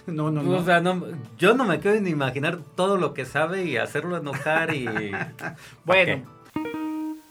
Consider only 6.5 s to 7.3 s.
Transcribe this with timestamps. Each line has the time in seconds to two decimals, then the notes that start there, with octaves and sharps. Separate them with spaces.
6.56 D#4
6.65 A#4
6.74 D#4